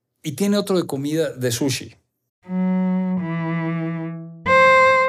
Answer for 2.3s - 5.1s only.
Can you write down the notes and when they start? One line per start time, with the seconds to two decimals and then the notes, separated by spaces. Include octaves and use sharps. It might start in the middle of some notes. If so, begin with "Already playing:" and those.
2.47 F#3
3.21 E3
4.48 C5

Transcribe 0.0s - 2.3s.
y tiene otro de comida de sushi.